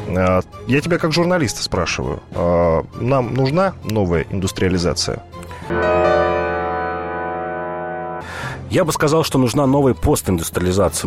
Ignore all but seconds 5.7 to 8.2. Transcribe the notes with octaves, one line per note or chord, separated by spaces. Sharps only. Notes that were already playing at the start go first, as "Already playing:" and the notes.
Already playing: E2 C3 F3 A3 D5
D#5
D5